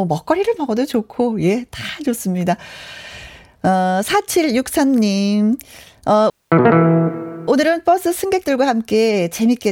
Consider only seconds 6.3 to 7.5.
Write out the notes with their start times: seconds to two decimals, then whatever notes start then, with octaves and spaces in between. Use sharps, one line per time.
6.52 E3
6.58 B2
6.65 A#3
6.72 E3